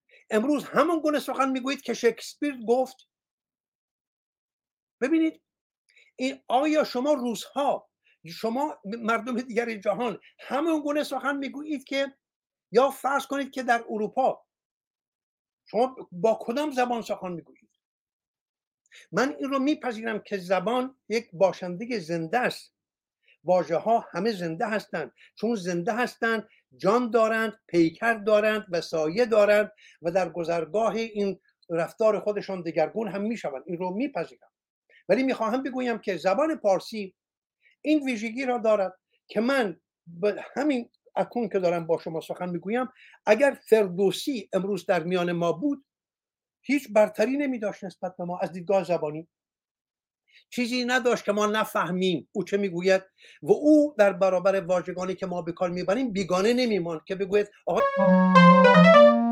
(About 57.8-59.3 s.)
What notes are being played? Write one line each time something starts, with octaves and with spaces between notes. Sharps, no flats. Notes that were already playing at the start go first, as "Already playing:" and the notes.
Already playing: C#5
G3
F#3
F3 C5
F#3
G3 B4
F3 D#5
F#3 E5
A#3 D5